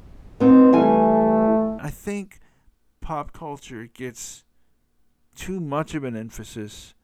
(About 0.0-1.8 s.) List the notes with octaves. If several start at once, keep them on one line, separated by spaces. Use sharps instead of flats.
B3 C4 D#4
E3 G3 A3 G#5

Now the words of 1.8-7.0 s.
I think pop culture gets too much of an emphasis